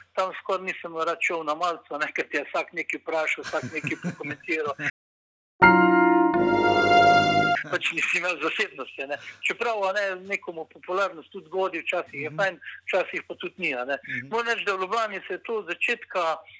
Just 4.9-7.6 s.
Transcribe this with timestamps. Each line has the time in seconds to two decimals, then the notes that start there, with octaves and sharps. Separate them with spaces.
5.62 F#3 D4 E4 F4 A#5 F6 C7
6.34 G#1 G2 F4 F5